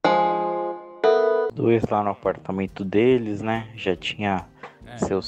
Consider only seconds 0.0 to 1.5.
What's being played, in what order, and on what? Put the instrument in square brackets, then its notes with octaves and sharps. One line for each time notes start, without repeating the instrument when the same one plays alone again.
[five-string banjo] F3 G#3
[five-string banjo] B3 [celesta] A4 A#4 E5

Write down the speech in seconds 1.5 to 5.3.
dois lá no apartamento deles, né? Já tinha É. seus